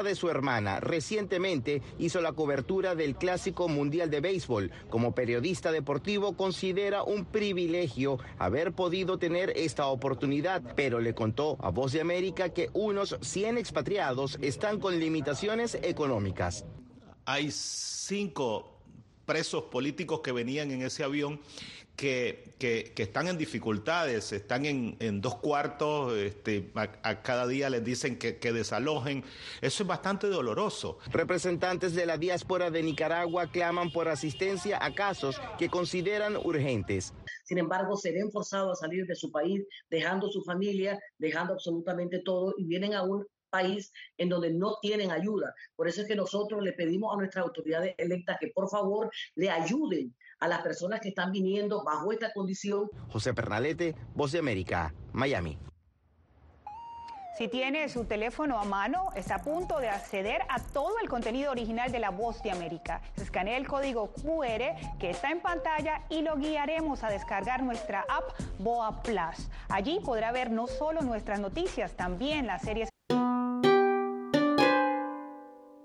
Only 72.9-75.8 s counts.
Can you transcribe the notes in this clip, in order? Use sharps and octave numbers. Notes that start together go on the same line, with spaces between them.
B3
G4 G5 C#6
D4
B4 C5 G#5